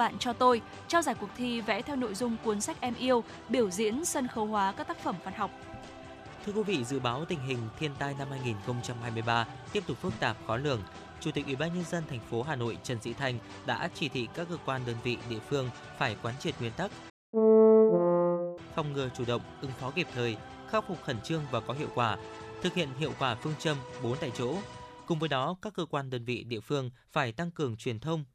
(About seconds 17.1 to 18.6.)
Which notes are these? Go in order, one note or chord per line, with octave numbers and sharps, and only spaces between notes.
A3
F3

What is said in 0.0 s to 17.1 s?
bạn cho tôi, trao giải cuộc thi vẽ theo nội dung cuốn sách em yêu, biểu diễn sân khấu hóa các tác phẩm văn học. Thưa quý vị, dự báo tình hình thiên tai năm 2023 tiếp tục phức tạp khó lường. Chủ tịch Ủy ban nhân dân thành phố Hà Nội Trần Sĩ Thanh đã chỉ thị các cơ quan đơn vị địa phương phải quán triệt nguyên tắc